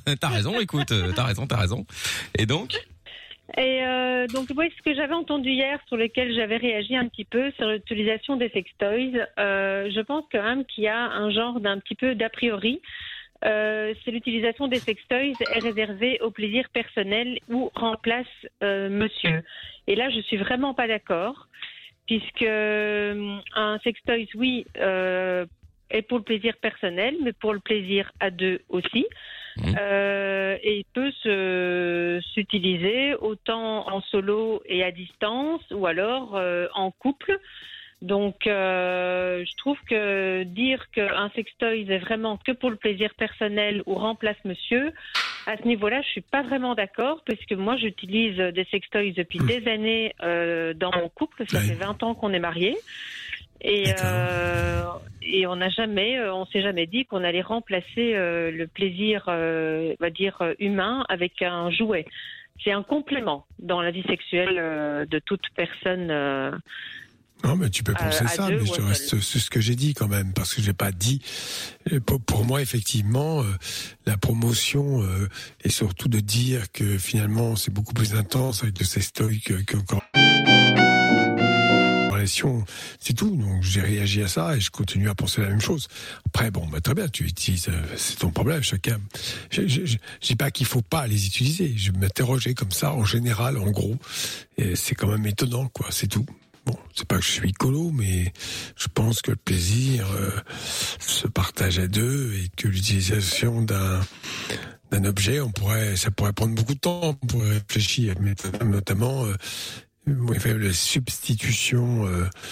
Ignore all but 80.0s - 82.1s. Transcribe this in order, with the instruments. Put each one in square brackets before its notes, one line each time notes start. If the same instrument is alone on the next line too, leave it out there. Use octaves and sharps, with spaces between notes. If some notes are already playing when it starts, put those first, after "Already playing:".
[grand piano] C#3 E3 A3 [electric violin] G5
[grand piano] B2 G#3 C4 D#4 [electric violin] G5
[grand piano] F#3 B3 D#4 [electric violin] F#5
[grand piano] A2 F3 A#3 D4
[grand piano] A#2 F#3 B3 [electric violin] F5
[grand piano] F#3 B3 D#4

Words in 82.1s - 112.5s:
relation, c'est tout. Donc j'ai réagi à ça et je continue à penser la même chose. Après, bon, bah, très bien, tu utilises, euh, c'est ton problème, chacun. Je, je, je, je dis pas qu'il faut pas les utiliser. Je m'interrogeais comme ça, en général, en gros. Et c'est quand même étonnant, quoi. C'est tout. Bon, c'est pas que je suis colo, mais je pense que le plaisir euh, se partage à deux et que l'utilisation d'un d'un objet, on pourrait, ça pourrait prendre beaucoup de temps pour réfléchir, mais notamment euh, la substitution euh,